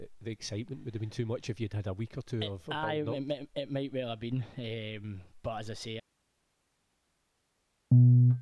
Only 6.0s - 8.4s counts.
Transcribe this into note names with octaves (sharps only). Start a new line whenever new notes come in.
B2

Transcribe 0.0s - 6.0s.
uh, the excitement would have been too much if you'd had a week or two of, of Aye, it, might- it might well have been, um, but as I say,